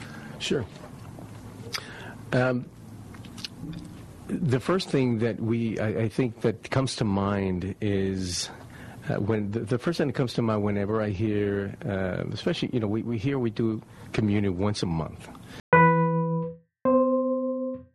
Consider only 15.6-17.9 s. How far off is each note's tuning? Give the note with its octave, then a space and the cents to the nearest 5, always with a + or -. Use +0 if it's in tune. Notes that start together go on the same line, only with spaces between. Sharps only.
E3 +0 B4 +0
B3 +45 C5 +0